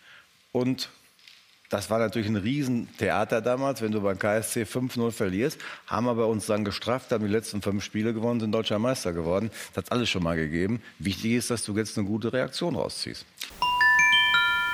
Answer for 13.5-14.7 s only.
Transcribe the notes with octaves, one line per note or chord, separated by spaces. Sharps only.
B5
A6
D7
G7
F6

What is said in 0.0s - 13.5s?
Und das war natürlich ein Riesentheater damals, wenn du beim KSC 5-0 verlierst. Haben aber uns dann gestraft, haben die letzten fünf Spiele gewonnen, sind deutscher Meister geworden. Das hat alles schon mal gegeben. Wichtig ist, dass du jetzt eine gute Reaktion rausziehst.